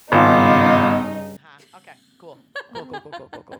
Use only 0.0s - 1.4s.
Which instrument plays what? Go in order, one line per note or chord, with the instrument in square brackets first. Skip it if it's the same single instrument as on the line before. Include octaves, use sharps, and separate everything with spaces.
[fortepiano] G#1 [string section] G2 C#3 D#4 [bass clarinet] B3 [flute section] F4 D6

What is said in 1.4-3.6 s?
huh. Okay. Cool. Cool. Cool. Cool. Cool. Cool. Cool.